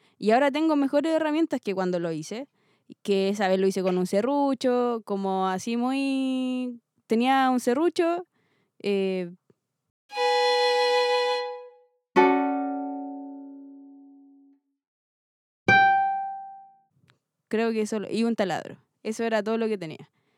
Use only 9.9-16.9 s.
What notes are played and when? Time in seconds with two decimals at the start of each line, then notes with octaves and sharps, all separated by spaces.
10.13 B4 G#5
12.16 C#4 F#4 A4 D5
15.68 G5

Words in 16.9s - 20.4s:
creo que eso, y un taladro. Eso era todo lo que tenía.